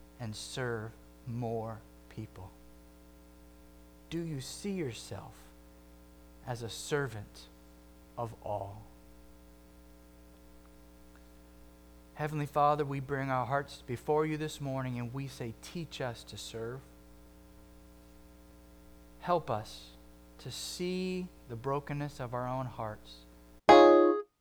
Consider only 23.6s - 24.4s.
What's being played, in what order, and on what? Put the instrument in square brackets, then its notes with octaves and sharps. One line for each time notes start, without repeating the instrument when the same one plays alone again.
[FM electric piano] D#4 F4 C#5 [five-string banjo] G#4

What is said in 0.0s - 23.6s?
and serve more people? Do you see yourself as a servant of all? Heavenly Father, we bring our hearts before you this morning and we say, Teach us to serve. Help us to see the brokenness of our own hearts,